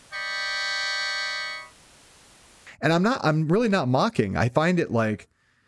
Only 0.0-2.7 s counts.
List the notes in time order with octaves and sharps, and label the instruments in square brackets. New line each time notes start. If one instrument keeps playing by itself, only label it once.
[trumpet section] D5 D#5 G5 B5 C#6